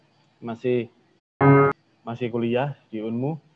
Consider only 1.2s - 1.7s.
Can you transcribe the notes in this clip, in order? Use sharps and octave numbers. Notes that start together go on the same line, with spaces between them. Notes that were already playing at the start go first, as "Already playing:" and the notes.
C#3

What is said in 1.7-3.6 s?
masih kuliah di Unmu